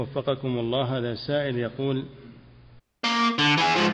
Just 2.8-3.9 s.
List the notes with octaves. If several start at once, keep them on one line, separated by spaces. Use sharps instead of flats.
A#3
D3
E3 G#4
G#2 F3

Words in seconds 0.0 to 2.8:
وفقكم الله هذا سائل يقول